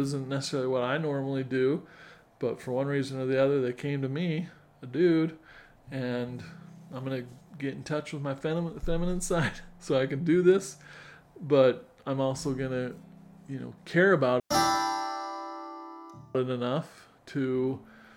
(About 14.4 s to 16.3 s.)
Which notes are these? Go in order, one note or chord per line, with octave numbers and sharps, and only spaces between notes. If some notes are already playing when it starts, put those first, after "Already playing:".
D4 E4 G4